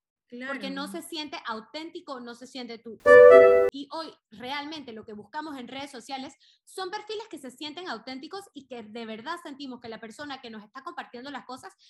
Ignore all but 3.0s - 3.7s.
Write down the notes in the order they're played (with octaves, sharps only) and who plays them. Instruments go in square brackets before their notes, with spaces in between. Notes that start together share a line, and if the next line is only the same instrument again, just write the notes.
[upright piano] B4 [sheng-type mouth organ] D5
[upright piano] G4 [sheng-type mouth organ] E5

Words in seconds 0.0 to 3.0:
Porque no se siente auténtico, no se siente tú.